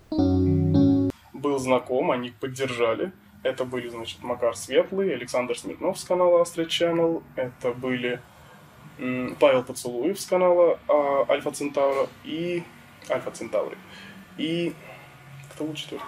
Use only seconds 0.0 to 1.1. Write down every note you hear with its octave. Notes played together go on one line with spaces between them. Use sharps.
D#4
F#2 C#4 F#4
D#3
G#2 C#4 F#4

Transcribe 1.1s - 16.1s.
был знаком, они поддержали. Это были, значит, Макар Светлый, Александр Смирнов с канала Astra Channel, это были Павел Поцелуев с канала а, Альфа Центавра и Альфа Центаври. И кто был четвертый?